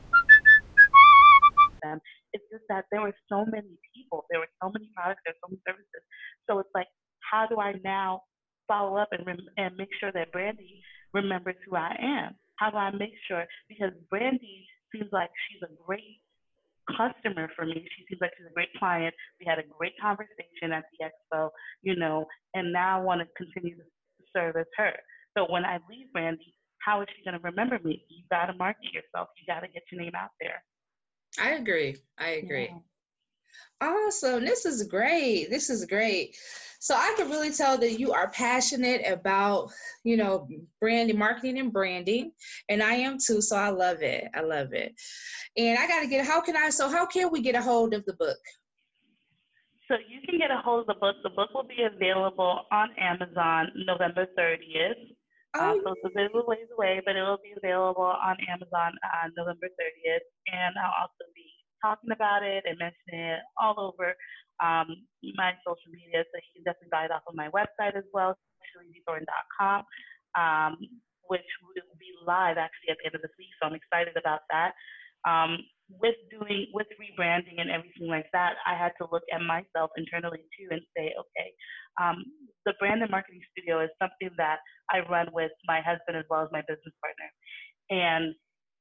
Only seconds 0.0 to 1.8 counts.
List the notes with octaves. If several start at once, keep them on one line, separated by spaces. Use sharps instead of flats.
F6
A6
A6
G#6
C#6
D6
C#6
D6
C#6
D6
D6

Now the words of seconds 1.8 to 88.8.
them. It's just that there were so many people, there were so many products, there were so many services. So it's like, how do I now follow up and, rem- and make sure that Brandy remembers who I am? How do I make sure? Because Brandy seems like she's a great customer for me. She seems like she's a great client. We had a great conversation at the expo, you know, and now I want to continue to service her. So when I leave Brandy, how is she going to remember me? You got to market yourself. You got to get your name out there. I agree. I agree. Yeah. Awesome. This is great. This is great. So I can really tell that you are passionate about, you know, branding, marketing and branding. And I am too. So I love it. I love it. And I got to get, how can I, so how can we get a hold of the book? so you can get a hold of the book. The book will be available on Amazon November 30th. Oh, um, so it's a a ways away, but it will be available on Amazon on November 30th. And I'll also be talking about it and mentioning it all over um, my social media. So you can definitely buy it off of my website as well, ShaleeZThornton.com, um, which will be live actually at the end of this week. So I'm excited about that. Um, with doing with rebranding and everything like that, I had to look at myself internally too and say, okay, um, the brand and marketing studio is something that I run with my husband as well as my business partner, and